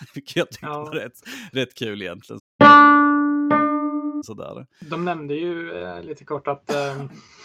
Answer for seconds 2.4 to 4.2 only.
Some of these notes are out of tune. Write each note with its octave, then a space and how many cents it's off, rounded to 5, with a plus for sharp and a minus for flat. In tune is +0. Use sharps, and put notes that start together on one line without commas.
D4 -15
D4 +40